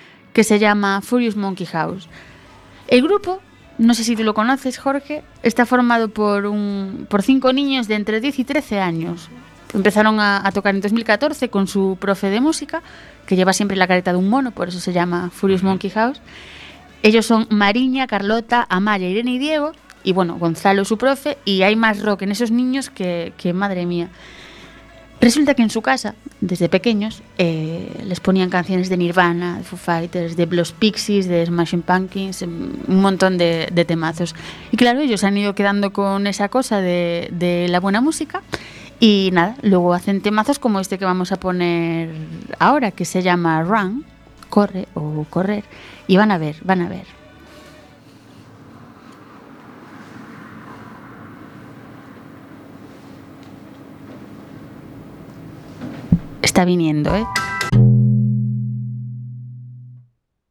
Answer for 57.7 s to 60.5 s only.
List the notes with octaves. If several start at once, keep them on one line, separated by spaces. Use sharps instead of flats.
B2 G#3